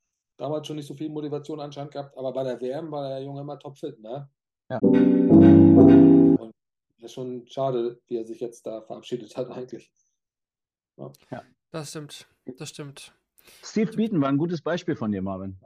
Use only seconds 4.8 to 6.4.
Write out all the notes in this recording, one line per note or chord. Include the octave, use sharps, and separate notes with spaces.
C#3 F#3 B3 D4 G4
G2 E3 A3 C#4 E4
C#3 E3 B3 E4 G4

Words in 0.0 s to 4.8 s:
damals schon nicht so viel Motivation anscheinend gehabt, aber bei der WM war der Junge immer topfit, ne? Ja.